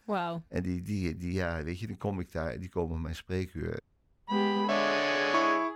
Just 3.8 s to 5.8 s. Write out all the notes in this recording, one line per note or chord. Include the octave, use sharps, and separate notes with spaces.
G#3 B3 G4 B5
D3 G#3 G#4 C#5 E5
E4 C#6